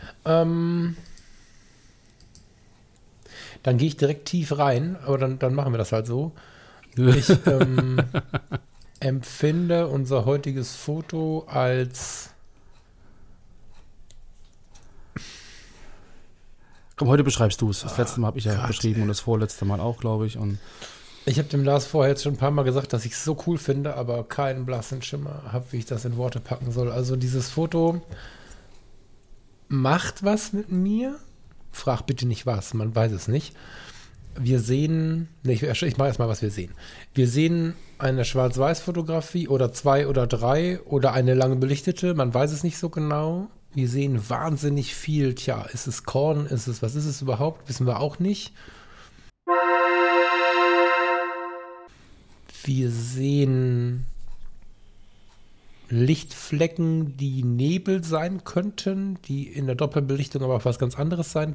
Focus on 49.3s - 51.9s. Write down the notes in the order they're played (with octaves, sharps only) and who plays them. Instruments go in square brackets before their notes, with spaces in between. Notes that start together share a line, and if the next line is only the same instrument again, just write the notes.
[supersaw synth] F4 C5 A#5 E6